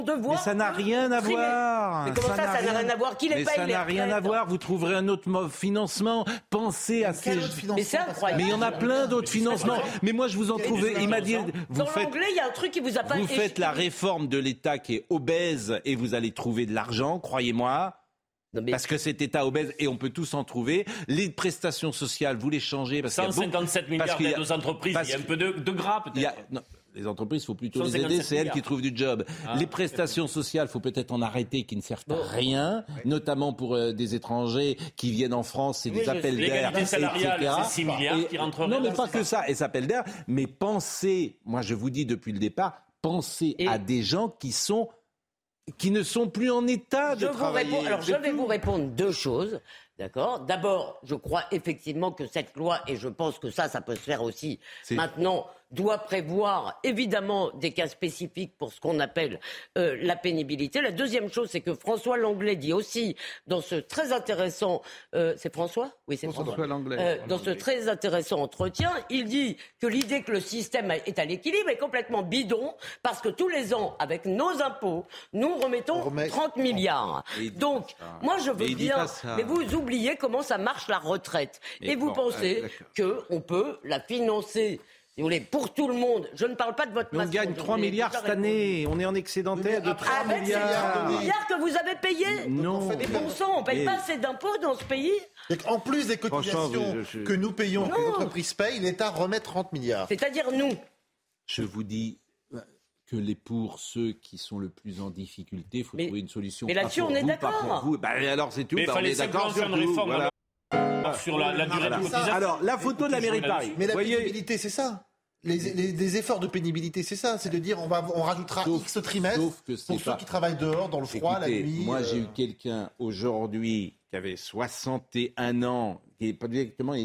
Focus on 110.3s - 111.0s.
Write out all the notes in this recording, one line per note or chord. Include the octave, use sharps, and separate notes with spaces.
D3 G#3 B3 F5